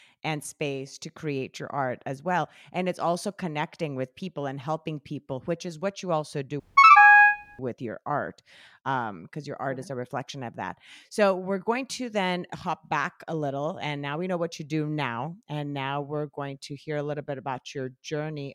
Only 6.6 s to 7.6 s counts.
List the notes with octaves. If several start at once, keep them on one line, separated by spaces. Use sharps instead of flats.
C#6
E6
D6
G#5